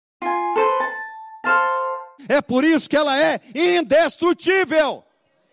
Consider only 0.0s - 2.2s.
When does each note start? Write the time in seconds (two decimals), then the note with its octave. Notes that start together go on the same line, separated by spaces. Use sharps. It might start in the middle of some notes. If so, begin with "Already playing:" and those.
0.22 F4 G#5
0.56 A4 B4 C5
0.80 A5
1.44 A4 C5 F5 A5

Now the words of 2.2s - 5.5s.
É por isso que ela é indestrutível.